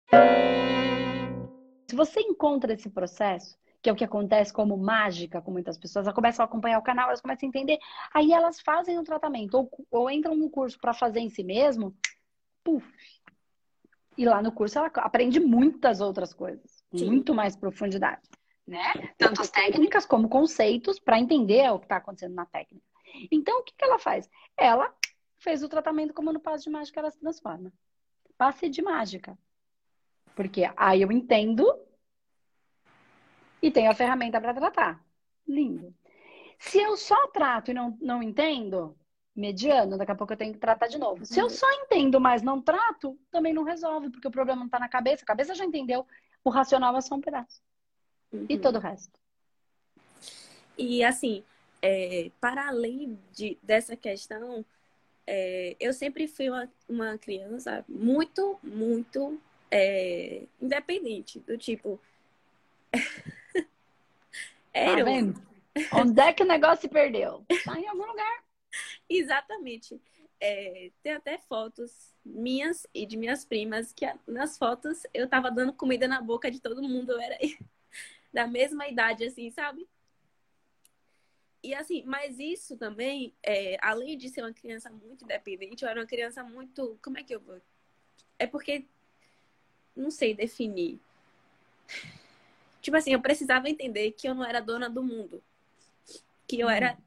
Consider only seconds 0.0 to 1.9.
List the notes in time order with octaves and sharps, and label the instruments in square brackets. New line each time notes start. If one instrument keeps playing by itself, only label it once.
[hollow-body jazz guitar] B1 B3 [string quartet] C4 B4 [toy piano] G#4 C#5 D5 [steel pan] F5